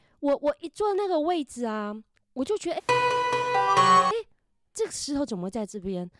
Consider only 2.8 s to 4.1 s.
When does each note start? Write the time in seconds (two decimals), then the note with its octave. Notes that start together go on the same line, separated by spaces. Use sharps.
2.89 B4
3.11 B4
3.33 B4
3.54 G4
3.67 D6
3.76 F#3 C#6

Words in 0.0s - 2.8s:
我我一坐那个位置啊，我就觉得哎。